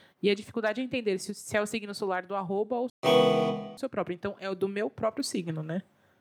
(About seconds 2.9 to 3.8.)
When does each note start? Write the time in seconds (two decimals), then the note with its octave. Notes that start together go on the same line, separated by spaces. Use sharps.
3.03 C#2 D#3 E3 B3 G5 C#6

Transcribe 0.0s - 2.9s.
e a dificuldade é entender se, se é o signo solar do arroba ou o